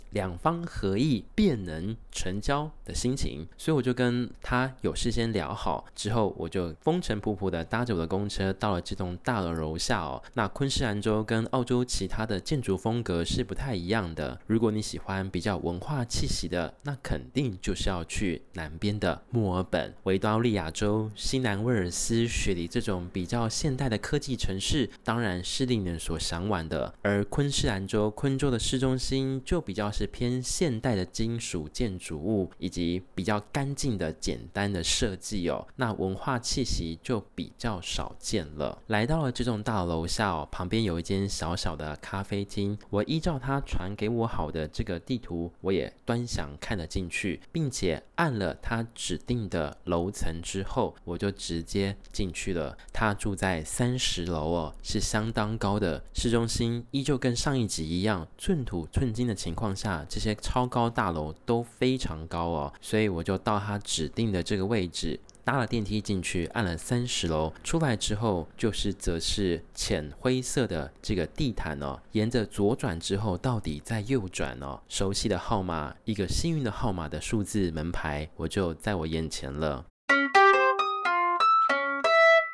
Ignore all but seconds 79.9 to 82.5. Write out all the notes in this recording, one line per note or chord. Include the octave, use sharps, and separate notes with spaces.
C#4
G4
C5
D#6
F4
E6
C#4
E5